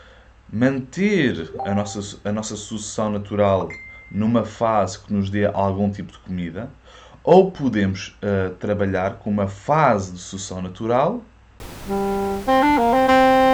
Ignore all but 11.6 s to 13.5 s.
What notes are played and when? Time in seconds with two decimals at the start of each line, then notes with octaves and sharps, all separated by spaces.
11.87 G3
12.47 C4
12.62 D4
12.78 A#3
12.93 C4
13.08 C4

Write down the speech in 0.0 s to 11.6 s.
manter a nossa, a nossa sucessão natural numa fase que nos dê algum tipo de comida, ou podemos uh, trabalhar com uma fase de sucessão natural,